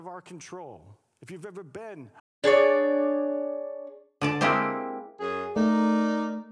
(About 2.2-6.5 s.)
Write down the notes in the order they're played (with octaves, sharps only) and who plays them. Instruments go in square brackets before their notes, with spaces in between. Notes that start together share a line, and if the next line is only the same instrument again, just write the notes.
[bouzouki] D4 G#4 C#5 D5
[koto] D3 D5 A5
G#3 A#3 C4 E4 G4 C5
[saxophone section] F#2 G#4
[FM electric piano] A3 [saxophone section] D#4 A#4 D5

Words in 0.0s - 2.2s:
of our control. If you've ever been